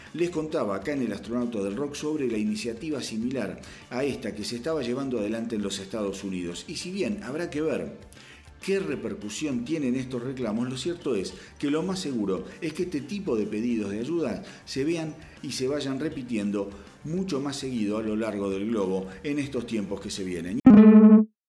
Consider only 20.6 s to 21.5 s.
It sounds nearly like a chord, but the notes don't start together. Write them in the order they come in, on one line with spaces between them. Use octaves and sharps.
C4 G#3 B3 A3